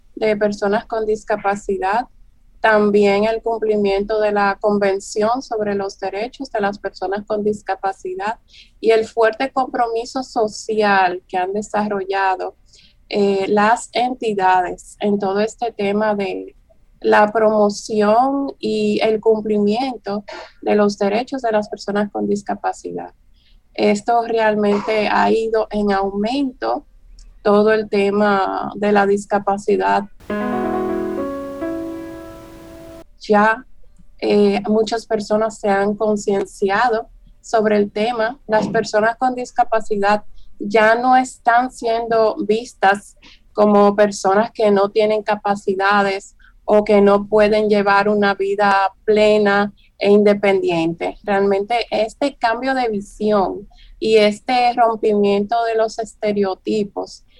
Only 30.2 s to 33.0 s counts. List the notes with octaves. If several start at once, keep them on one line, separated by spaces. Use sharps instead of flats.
G#3
B3
F#4
E4
F#4
E4
C#4
E4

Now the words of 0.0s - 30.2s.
de personas con discapacidad, también el cumplimiento de la Convención sobre los Derechos de las Personas con Discapacidad y el fuerte compromiso social que han desarrollado eh, las entidades en todo este tema de la promoción y el cumplimiento de los derechos de las personas con discapacidad. Esto realmente ha ido en aumento. Todo el tema de la discapacidad